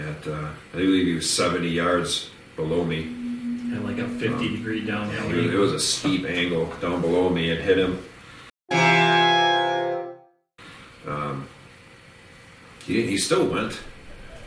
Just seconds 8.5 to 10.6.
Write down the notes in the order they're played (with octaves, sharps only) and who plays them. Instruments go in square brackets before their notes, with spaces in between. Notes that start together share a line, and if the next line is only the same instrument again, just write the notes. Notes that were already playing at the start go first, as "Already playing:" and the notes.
[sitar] C3 E3 [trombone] F4 [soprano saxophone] G#5